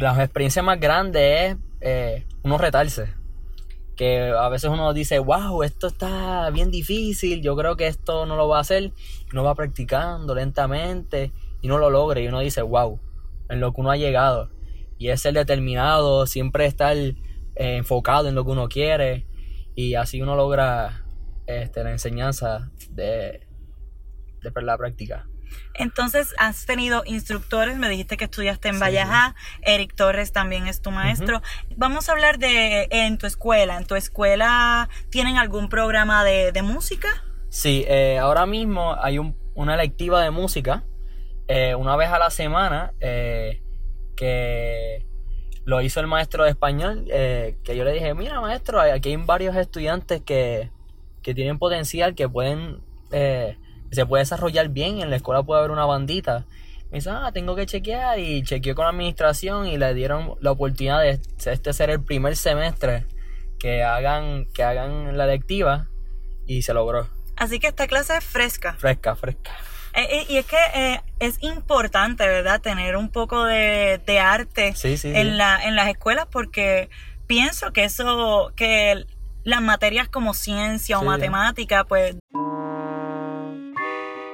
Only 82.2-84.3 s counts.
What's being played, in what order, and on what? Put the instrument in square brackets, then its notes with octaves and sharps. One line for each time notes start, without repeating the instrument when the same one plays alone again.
[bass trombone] D#3 [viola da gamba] C#4 [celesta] D4 B5
[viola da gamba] D#4 G4 B4 [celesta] C#6 A6 C7